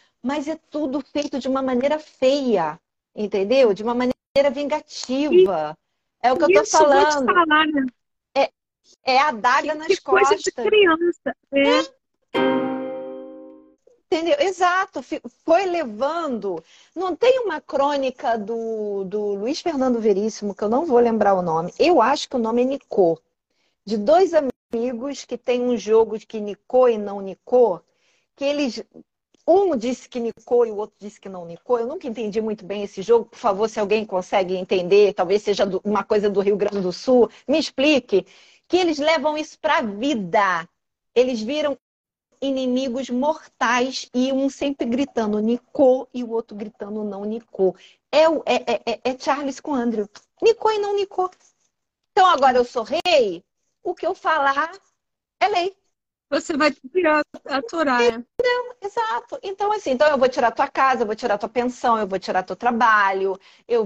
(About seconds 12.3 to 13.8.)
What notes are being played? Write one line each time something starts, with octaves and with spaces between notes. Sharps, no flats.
C4 D#4 G4 A#4 C5 C#5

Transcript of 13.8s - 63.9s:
Entendeu? Exato, foi levando. Não tem uma crônica do, do Luiz Fernando Veríssimo, que eu não vou lembrar o nome. Eu acho que o nome é Nicô. De dois amigos que tem um jogo de que Nicô e não Nicô, que eles. Um disse que Nicô e o outro disse que não Nicô. Eu nunca entendi muito bem esse jogo. Por favor, se alguém consegue entender, talvez seja uma coisa do Rio Grande do Sul, me explique. Que eles levam isso para a vida. Eles viram inimigos mortais e um sempre gritando Nicô e o outro gritando não Nicô. É, é, é, é, é Charles com Andrew. Nicô e não Nicô. Então agora eu sou rei, o que eu falar é lei. Você vai tirar a Torá. Entendeu? Exato. Então, assim, então eu vou tirar tua casa, eu vou tirar tua pensão, eu vou tirar teu trabalho, eu